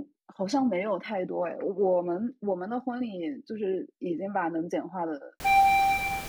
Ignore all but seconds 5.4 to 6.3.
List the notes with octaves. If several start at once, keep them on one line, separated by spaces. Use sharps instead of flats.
G5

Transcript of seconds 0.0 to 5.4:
好像没有太多哎，我们我们的婚礼就是已经把能简化的